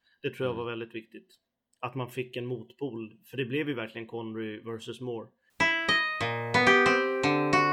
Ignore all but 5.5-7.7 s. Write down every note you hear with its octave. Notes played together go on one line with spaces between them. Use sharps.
E4
D#5
A#2
B3
G4
C4
D3
F#4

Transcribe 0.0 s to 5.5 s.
Det tror jag mm. var väldigt viktigt. Att man fick en motpol, för det blev ju verkligen Connery vs Moore